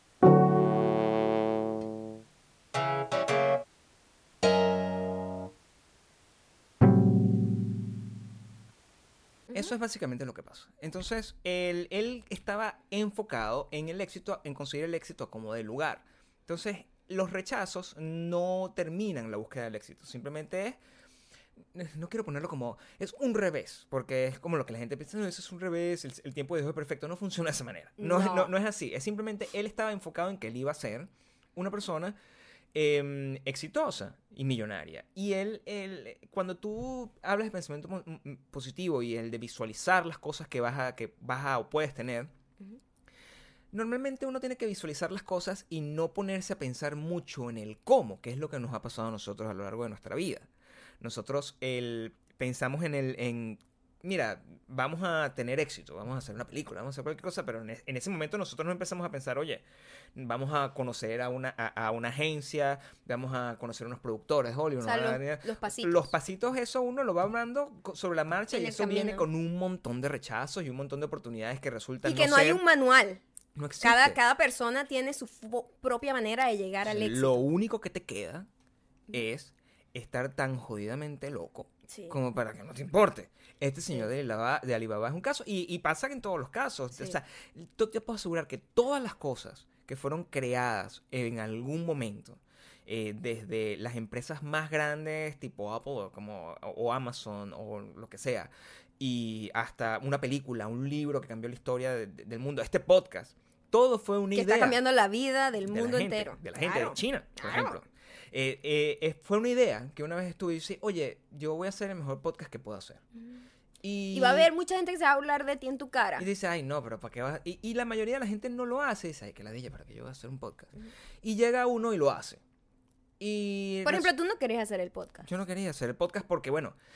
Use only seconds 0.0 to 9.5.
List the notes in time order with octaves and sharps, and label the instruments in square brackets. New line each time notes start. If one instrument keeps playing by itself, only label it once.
[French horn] A2 [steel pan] D3 F#3 C4 [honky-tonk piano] F#4
[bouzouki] C#3 E3
E3 G3 C#4
C#3 F#3 A3 A#3
[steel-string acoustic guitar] F#2 A#4 D#5 E5 G#5
[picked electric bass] A2 C3 F#3 G3